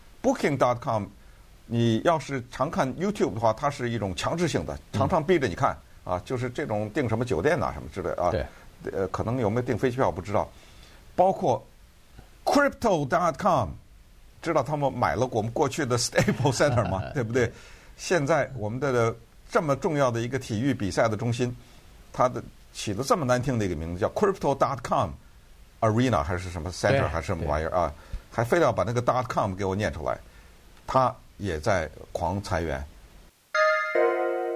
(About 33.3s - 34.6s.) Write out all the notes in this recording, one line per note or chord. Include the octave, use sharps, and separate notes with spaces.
D#5 D#6 F6 G#6 A6 C7
F4 A#4 C5 D#5 E5 F#5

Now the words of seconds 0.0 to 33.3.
？Booking.com，你要是常看 YouTube 的话，它是一种强制性的，常常逼着你看。啊，就是这种订什么酒店呐、啊，什么之类啊。对。呃，可能有没有订飞机票不知道。包括 Crypto.com，知道他们买了我们过去的 Staples Center 吗？对不对？现在我们的这么重要的一个体育比赛的中心，它的 起了这么难听的一个名字，叫 Crypto.com Arena 还是什么 Center 还是什么玩意儿啊？还非要把那个 .com 给我念出来。他也在狂裁员。